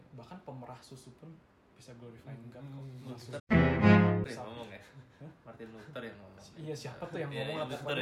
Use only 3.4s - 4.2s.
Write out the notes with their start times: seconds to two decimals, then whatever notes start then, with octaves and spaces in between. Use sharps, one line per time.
3.51 E2 C3 E3 A3
3.80 G#2 F3 G#3